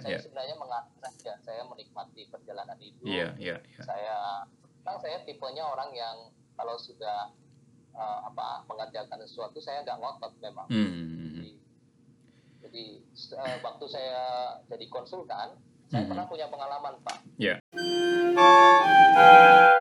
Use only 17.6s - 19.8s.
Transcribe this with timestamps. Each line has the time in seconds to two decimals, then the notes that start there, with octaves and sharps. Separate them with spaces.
17.77 F4 G6
18.37 C#5 A5 D6
18.81 G5 G#5
19.15 B4 F5 G5 G#5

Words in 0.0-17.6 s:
saya iya. sebenarnya mengalir saja. Saya menikmati perjalanan hidup. Iya, iya, iya. Saya, memang saya tipenya orang yang kalau sudah eh, apa mengerjakan sesuatu saya nggak ngotot memang. Hmm. Jadi, jadi eh, waktu saya jadi konsultan, saya Mhm. pernah punya pengalaman pak. Ya.